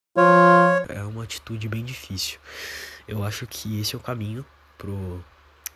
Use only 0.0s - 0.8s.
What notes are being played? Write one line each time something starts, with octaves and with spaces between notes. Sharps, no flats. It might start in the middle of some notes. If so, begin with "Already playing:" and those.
F3 F4 C#5